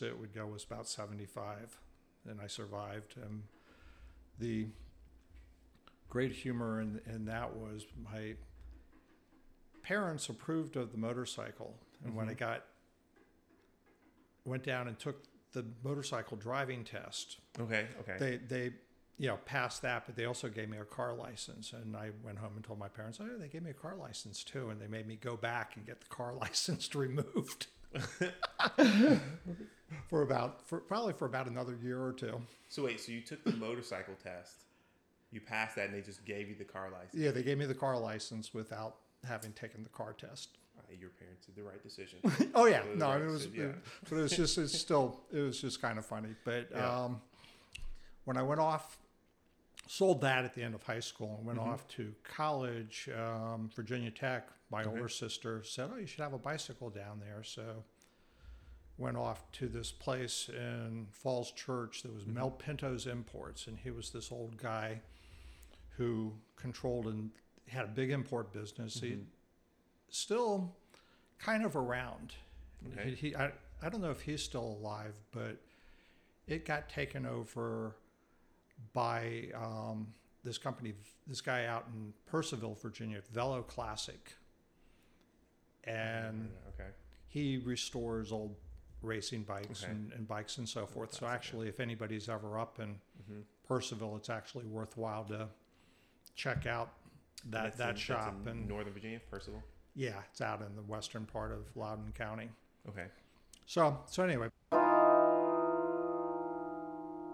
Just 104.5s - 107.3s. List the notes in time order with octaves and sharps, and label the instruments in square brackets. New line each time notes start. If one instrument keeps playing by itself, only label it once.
[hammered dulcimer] E3 D#4 F4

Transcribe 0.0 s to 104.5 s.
it would go was about 75, and I survived. And the great humor in, in that was my parents approved of the motorcycle, and when I mm-hmm. got went down and took the motorcycle driving test, Okay. Okay. they they you know passed that but they also gave me a car license and i went home and told my parents oh they gave me a car license too and they made me go back and get the car license removed for about for probably for about another year or two So wait, so you took the motorcycle test, you passed that, and they just gave you the car license. yeah they gave me the car license without having taken the car test Uh, your parents did the right decision. oh yeah no right it was decision, yeah. but it was just it's still it was just kind of funny but Yeah. um when i went off sold that at the end of high school and went Mhm. off to college um, virginia tech my Okay. older sister said oh you should have a bicycle down there so went off to this place in falls church that was Mhm. mel pinto's imports and he was this old guy who controlled and had a big import business he Mhm. still kind of around. Okay. He, he I, I don't know if he's still alive, but it got taken over by um, this company, this guy out in Purcellville, Virginia, Velo Classic, and okay. he restores old racing bikes Okay. and, and bikes and so forth. So Classic, yeah. actually, if anybody's ever up in hmm Purcellville, it's actually worthwhile to check out that that shop. and Northern Virginia, Purcellville. yeah, it's out in the western part of Loudoun County. Okay. So so anyway,